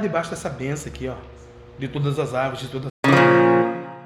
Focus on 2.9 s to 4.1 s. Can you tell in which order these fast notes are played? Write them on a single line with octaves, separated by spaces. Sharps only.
C#3 E3 F3 A#2